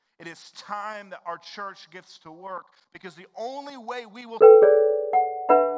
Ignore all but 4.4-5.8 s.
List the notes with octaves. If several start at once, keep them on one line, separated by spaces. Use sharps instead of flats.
A4 B4 G5
G#4 C#5 D5
F#5
D4 B4 E5 F#5 B5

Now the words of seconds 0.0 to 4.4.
It is time that our church gets to work because the only way we will